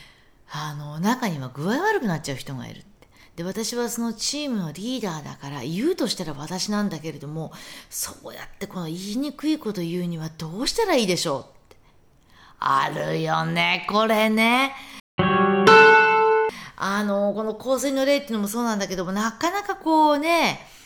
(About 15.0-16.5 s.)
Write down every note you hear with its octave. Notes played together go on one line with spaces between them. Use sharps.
F#3 G3 C#5
A4 C6 F#6